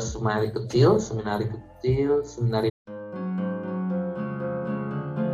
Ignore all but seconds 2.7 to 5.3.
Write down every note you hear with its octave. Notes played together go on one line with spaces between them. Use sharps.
G#2
F#3 C#4
G#2
F#3 C#4
F2
C#3 G#3 C#4
F2
C#3 G#3 C#4
D3
F3 A3 F4 G#4